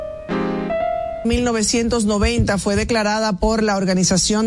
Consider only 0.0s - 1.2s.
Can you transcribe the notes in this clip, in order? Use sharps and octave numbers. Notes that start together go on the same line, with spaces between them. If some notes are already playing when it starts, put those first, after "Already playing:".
Already playing: D5 D#5
F3 G#3 C4 D#4 G4
E5
F5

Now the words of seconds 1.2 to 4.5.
1990 fue declarada por la Organización